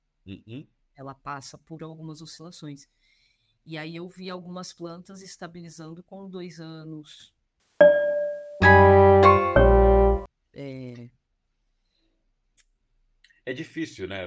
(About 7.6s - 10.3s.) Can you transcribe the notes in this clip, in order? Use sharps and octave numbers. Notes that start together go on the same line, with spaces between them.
D5
F#2 G3 D#4 G#5 B5
F4 C5 C#6
A#1 G3 C#5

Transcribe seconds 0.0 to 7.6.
Uhum ela passa por algumas oscilações. E aí eu vi algumas plantas estabilizando com dois anos.